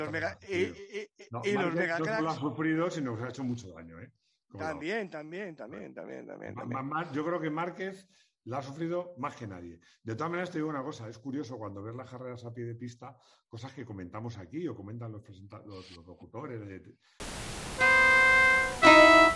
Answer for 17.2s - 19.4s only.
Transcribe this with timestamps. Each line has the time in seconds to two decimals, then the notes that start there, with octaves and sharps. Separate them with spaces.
17.81 B3 C5
18.83 D#4 E4 F#4 E5